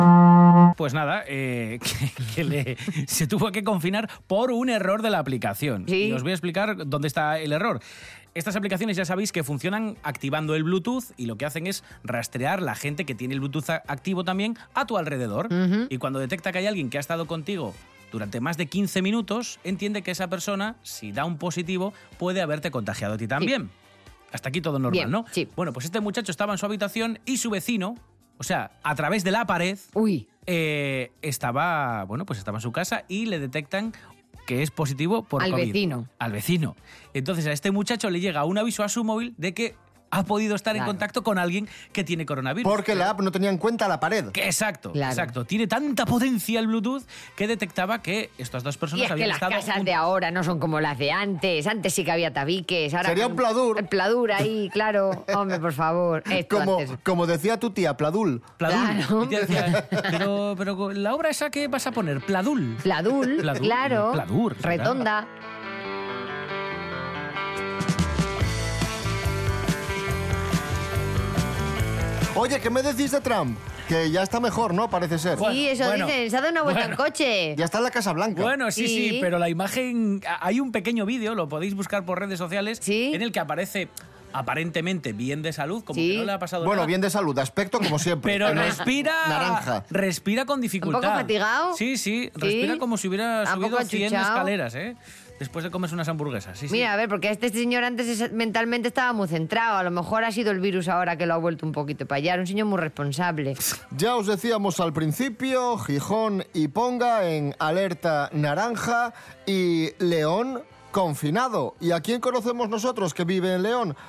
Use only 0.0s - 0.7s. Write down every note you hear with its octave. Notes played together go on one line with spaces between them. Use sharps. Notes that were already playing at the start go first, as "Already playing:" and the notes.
Already playing: F3
F3